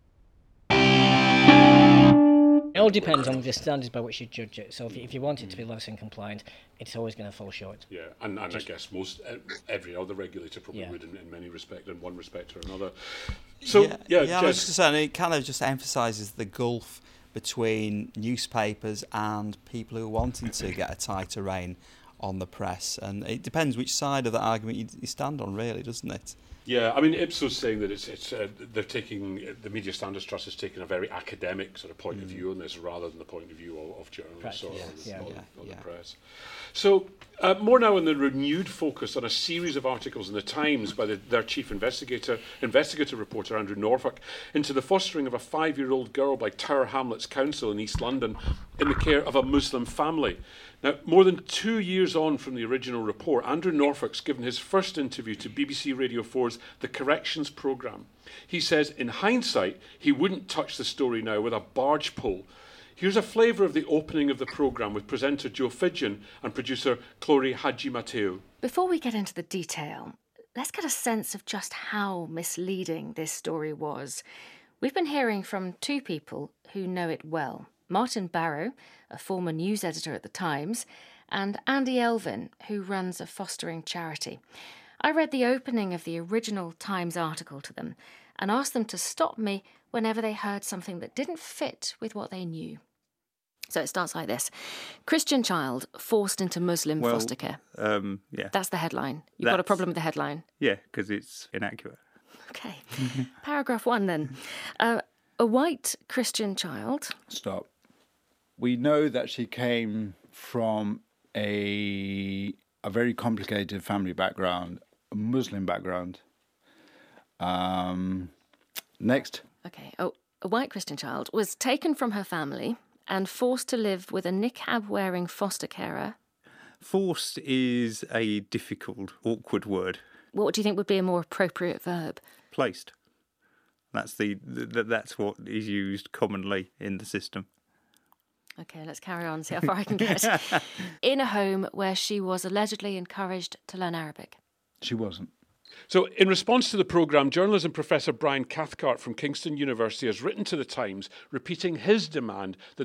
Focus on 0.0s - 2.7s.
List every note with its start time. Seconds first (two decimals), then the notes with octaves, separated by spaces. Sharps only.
0.71 C2 G4
1.48 D4 D5 G#5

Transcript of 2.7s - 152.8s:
it all and depends on the standards by which you judge it. So if, you- if you want it to be Leveson compliant, it's always going to fall short. Yeah, and, and I guess most every other regulator probably Yeah. would in, in many respect, in one respect or another. So yeah, yeah, yeah, I was Jez, just saying it kind of just emphasises the gulf between newspapers and people who are wanting to get a tighter rein on the press, and it depends which side of that argument you stand on, really, doesn't it? Yeah, I mean, IPSO's saying that it's it's uh, they're taking the Media Standards Trust is taking a very academic sort of point of view on this rather than the point of view of, of journalists or, or, yeah. or- Yeah, or yeah. the press. So uh, more now on the renewed focus on a series of articles in the Times by the, their chief investigator, investigative reporter Andrew Norfolk, into the fostering of a five-year-old girl by Tower Hamlets Council in East London in the care of a Muslim family. Now, more than two years on from the original report, Andrew Norfolk's given his first interview to BBC Radio 4's The Corrections programme. He says, in hindsight, he wouldn't touch the story now with a barge pole. Here's a flavour of the opening of the programme with presenter Joe Fidgen and producer Chloe Hadjimatheou. Before we get into the detail, let's get a sense of just how misleading this story was. We've been hearing from two people who know it well. Martin Barrow, a former news editor at The Times, and Andy Elvin, who runs a fostering charity. I read the opening of the original Times article to them and asked them to stop me whenever they heard something that didn't fit with what they knew. So it starts like this Christian child forced into Muslim Well, foster care. Um, yeah. That's the headline. You've got a problem with the headline. Yeah, because it's inaccurate. Okay. Paragraph one then. Uh, a white Christian child. Stop. We know that she came from a a very complicated family background, a Muslim background. Um, next, Okay. Oh, a white Christian child was taken from her family and forced to live with a niqab wearing foster carer. Forced is a difficult, awkward word. What do you think would be a more appropriate verb? Placed. That's the, the that's what is used commonly in the system. Okay, let's carry on, see how far I can get. In a home where she was allegedly encouraged to learn Arabic. she wasn't. So, in response to the programme, journalism professor Brian Cathcart from Kingston University has written to The Times repeating his demand that